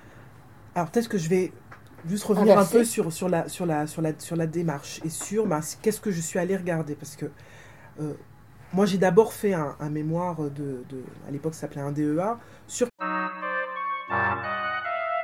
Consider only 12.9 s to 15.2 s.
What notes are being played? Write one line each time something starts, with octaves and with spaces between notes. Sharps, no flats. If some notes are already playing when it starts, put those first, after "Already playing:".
F#3 D#4 E6
C5 D5
C#6
F#2 A#2 G3 A5
D#5 F#5 F#6
E5 F5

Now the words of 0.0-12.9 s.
Alors peut-être que je vais juste revenir un peu sur, sur, la, sur, la, sur, la, sur la démarche et sur bah, qu'est-ce que je suis allé regarder. Parce que euh, moi, j'ai d'abord fait un, mémoire, de, de à l'époque, ça s'appelait un DEA, sur